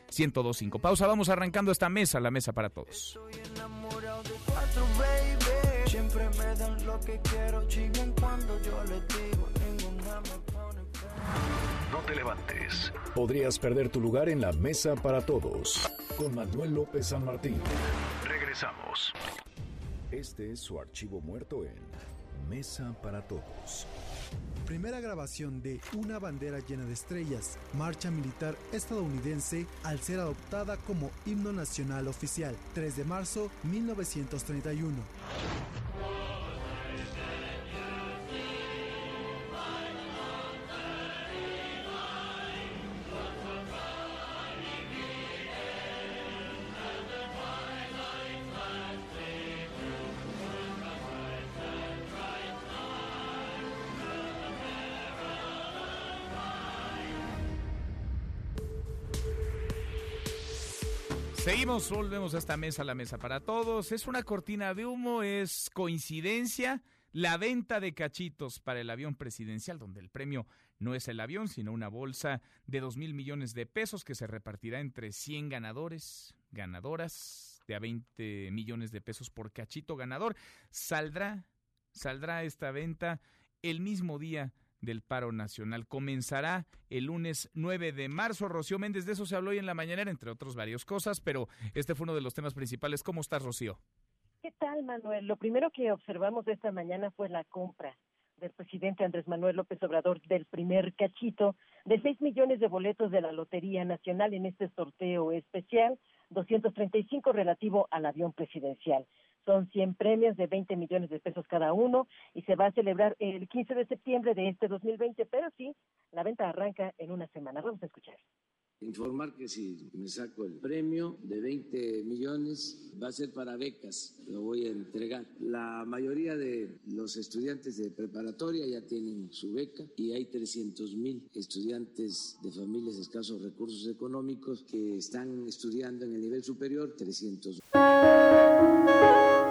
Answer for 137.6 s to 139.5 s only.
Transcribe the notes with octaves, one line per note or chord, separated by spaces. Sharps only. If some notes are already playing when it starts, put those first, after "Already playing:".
C#4 C#5
D#4
D#4
E4
C#5
G#4
B4
C#5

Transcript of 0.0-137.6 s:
1025. Pausa, vamos arrancando esta mesa, la Mesa para Todos. Siempre me dan lo que quiero, cuando yo digo no te levantes. Podrías perder tu lugar en la mesa para todos. Con Manuel López San Martín. Regresamos. Este es su archivo muerto en Mesa para Todos. Primera grabación de Una bandera llena de estrellas, marcha militar estadounidense al ser adoptada como himno nacional oficial, 3 de marzo 1931. Seguimos, volvemos a esta mesa, la mesa para todos. Es una cortina de humo, es coincidencia. La venta de cachitos para el avión presidencial, donde el premio no es el avión, sino una bolsa de dos mil millones de pesos que se repartirá entre 100 ganadores, ganadoras, de a 20 millones de pesos por cachito ganador. Saldrá, saldrá esta venta el mismo día del paro nacional. Comenzará el lunes 9 de marzo. Rocío Méndez, de eso se habló hoy en la mañanera, entre otras varias cosas, pero este fue uno de los temas principales. ¿Cómo estás, Rocío? ¿Qué tal, Manuel? Lo primero que observamos esta mañana fue la compra del presidente Andrés Manuel López Obrador del primer cachito de 6 millones de boletos de la Lotería Nacional en este sorteo especial, 235 relativo al avión presidencial. Son 100 premios de 20 millones de pesos cada uno y se va a celebrar el 15 de septiembre de este 2020, pero sí, la venta arranca en una semana. Vamos a escuchar. Informar que si me saco el premio de 20 millones va a ser para becas, lo voy a entregar. La mayoría de los estudiantes de preparatoria ya tienen su beca y hay 300 mil estudiantes de familias de escasos recursos económicos que están estudiando en el nivel superior, 300